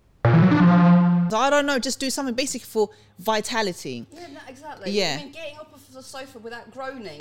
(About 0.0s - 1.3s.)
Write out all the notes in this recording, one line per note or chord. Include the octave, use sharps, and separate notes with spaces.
A#2
E3
F#3
D4
F3